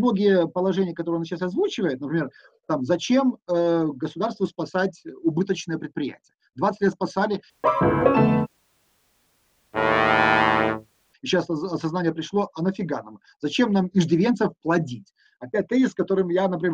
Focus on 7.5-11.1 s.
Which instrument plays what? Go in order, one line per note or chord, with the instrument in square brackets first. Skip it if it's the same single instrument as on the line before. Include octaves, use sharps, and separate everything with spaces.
[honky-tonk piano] C#5 D#5 B5 C6 D6 E6
G1 C#2 A2
C4 C#4
F1 D3 A3 B3 A5 E7
[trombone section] D#2 A2